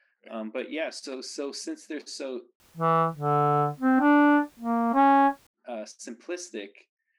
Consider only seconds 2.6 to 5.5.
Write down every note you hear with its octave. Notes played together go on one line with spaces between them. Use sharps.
E3
D3
C4
D4
A#3
C#4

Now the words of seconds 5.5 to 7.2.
uh, simplistic,